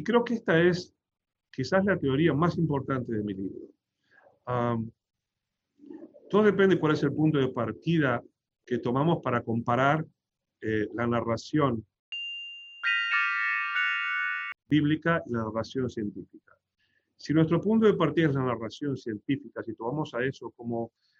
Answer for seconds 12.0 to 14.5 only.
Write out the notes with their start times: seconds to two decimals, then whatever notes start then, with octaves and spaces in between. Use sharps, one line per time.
12.12 F7
12.84 F6 G6 A#6 B6 D#7 F7
13.11 D6 F6 A6 A#6 C#7 E7
13.75 F#6 C#7 F7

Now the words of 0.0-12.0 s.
creo que esta es quizás la teoría más importante de mi libro. Todo depende de cuál es el punto de partida que tomamos para comparar eh, la narración